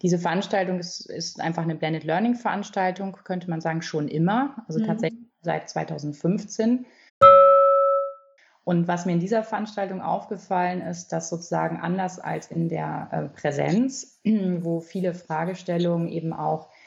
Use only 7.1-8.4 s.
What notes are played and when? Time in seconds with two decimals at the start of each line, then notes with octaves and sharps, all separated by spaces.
7.21 C#5 E6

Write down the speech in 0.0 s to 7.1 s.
Diese Veranstaltung ist, ist einfach eine Blended Learning Veranstaltung, könnte man sagen, schon immer, also mhm. tatsächlich seit 2015.